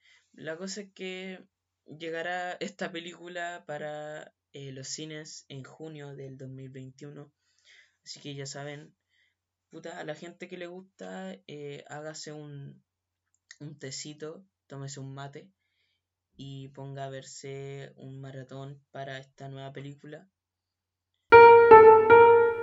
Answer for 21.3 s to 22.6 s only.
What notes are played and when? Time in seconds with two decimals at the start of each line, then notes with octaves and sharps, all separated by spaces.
21.32 A#4
21.71 A4
22.10 A#4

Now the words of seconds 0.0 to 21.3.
La cosa es que llegará esta película para eh, los cines en junio del 2021. Así que ya saben, puta, a la gente que le gusta, eh, hágase un, un tecito, tómese un mate y ponga a verse un maratón para esta nueva película.